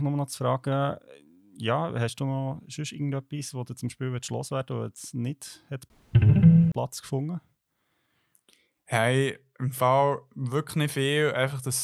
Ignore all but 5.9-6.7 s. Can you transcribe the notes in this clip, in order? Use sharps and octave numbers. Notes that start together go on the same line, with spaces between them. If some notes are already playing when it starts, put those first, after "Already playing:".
A#2
G#2
D3
G3
E3